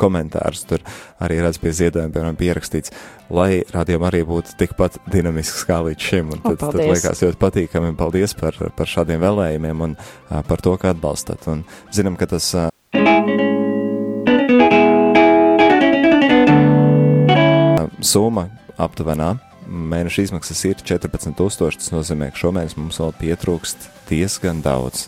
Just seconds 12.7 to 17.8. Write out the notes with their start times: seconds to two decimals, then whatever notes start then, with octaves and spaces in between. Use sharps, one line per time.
12.94 A2 G#3 C#4
13.06 E4 G#4
13.28 C#4
13.39 C#4
14.27 B3 D4
14.38 C#4
14.49 B3
14.59 E4 G#4
14.71 B2 G#3 E4 G#4
15.15 E4 G#4
15.59 E4 G#4
15.70 D4 F#4
15.81 C#4 E4
15.93 C#4
16.04 E4
16.12 D4
16.22 C#4
16.29 B3 D4
16.47 D3 F#3 A3 B3 D4
17.29 F#4
17.35 C#4 E4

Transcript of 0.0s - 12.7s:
komentārus, tur arī redz pie ziedojuma, piemēram, pierakstīts, lai rādījumi arī būtu tikpat dinamisks kā līdz šim. Un tad, o, tad liekas ļoti patīkami un paldies par, par šādiem vēlējumiem un par to, ka atbalstat. Un zinām, ka tas